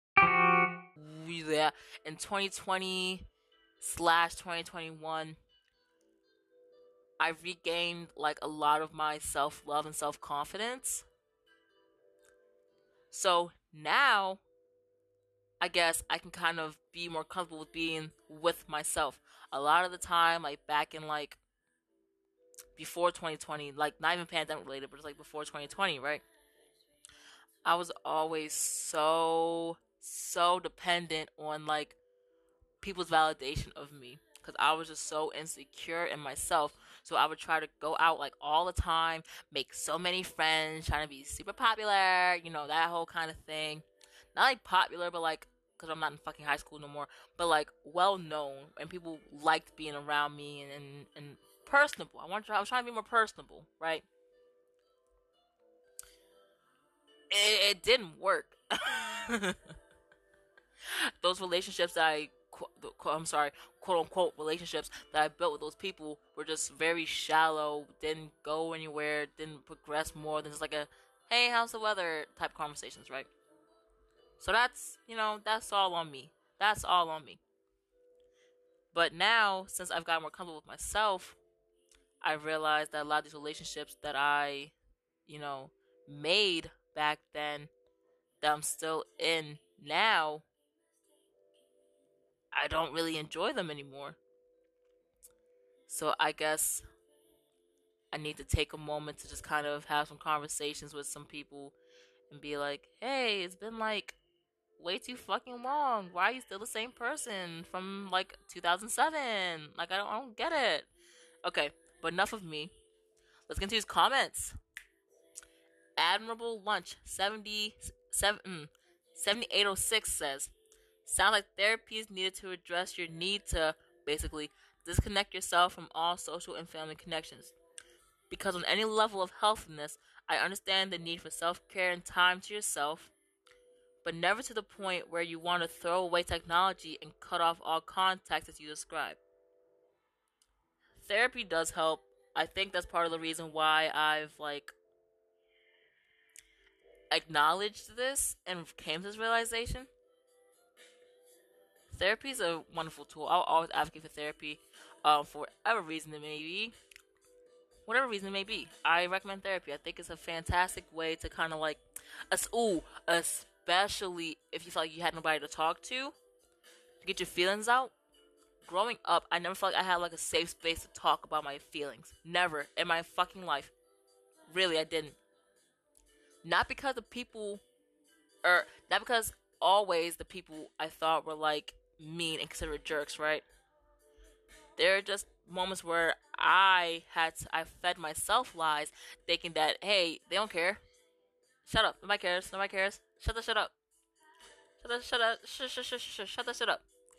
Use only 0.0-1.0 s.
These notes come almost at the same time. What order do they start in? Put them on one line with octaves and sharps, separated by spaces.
G4 F3 F#4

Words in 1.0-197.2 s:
yeah, in 2020 slash 2021, I regained like a lot of my self love and self confidence. So now, I guess I can kind of be more comfortable with being with myself. A lot of the time, like back in like before 2020, like not even pandemic related, but it's like before 2020, right? I was always so, so dependent on like people's validation of me because I was just so insecure in myself. So I would try to go out like all the time, make so many friends, trying to be super popular, you know, that whole kind of thing. Not like popular, but like, because I'm not in fucking high school no more, but like well known and people liked being around me and, and, and personable. I want to, I was trying to be more personable, right? It, it didn't work. Those relationships that I I'm sorry, quote unquote relationships that I built with those people were just very shallow, didn't go anywhere, didn't progress more than just like a, hey, how's the weather type conversations, right? So that's, you know, that's all on me. That's all on me. But now, since I've gotten more comfortable with myself, I realized that a lot of these relationships that I, you know, made back then, that I'm still in now, I don't really enjoy them anymore. So I guess I need to take a moment to just kind of have some conversations with some people and be like, hey, it's been like way too fucking long. Why are you still the same person from like 2007? Like, I don't, I don't get it. Okay, but enough of me. Let's get into these comments. Admirable Lunch 77, mm, 7806 says, Sound like therapy is needed to address your need to basically disconnect yourself from all social and family connections. Because on any level of healthiness, I understand the need for self care and time to yourself, but never to the point where you want to throw away technology and cut off all contact as you describe. Therapy does help. I think that's part of the reason why I've like acknowledged this and came to this realization therapy is a wonderful tool. I'll always advocate for therapy um, for whatever reason it may be. Whatever reason it may be. I recommend therapy. I think it's a fantastic way to kind of like, us, ooh, especially if you feel like you had nobody to talk to, to get your feelings out. Growing up, I never felt like I had like a safe space to talk about my feelings. Never in my fucking life. Really, I didn't. Not because the people, or not because always the people I thought were like mean and considered jerks, right? There are just moments where I had to, I fed myself lies, thinking that hey, they don't care. Shut up. Nobody cares. Nobody cares. Shut the shut up. Shut the shut up. Shut shut shut shut shut the shut up.